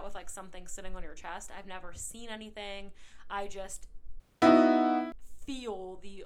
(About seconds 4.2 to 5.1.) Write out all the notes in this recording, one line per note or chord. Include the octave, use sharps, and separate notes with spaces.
B3 D#4 E4 F#4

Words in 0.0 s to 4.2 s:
with like something sitting on your chest. I've never seen anything. I just